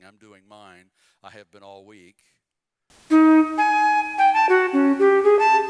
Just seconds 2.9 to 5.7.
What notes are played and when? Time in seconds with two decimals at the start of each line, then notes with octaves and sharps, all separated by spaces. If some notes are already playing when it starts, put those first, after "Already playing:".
3.10 D#4
3.58 G#5
4.18 G5
4.34 A5
4.49 F#4
4.73 C#4
4.99 G4
5.24 G#4
5.39 A5